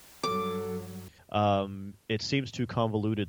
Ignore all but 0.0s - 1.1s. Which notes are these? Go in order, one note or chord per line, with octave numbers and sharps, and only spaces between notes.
G2 F#3 A4 D6